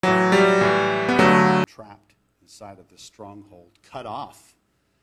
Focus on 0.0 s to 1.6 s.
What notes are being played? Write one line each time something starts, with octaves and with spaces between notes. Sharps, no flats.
A2 E3 F#3
G3
A2 E3
B3
G2 D3 F#3 A3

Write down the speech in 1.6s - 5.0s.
trapped inside of this stronghold, cut off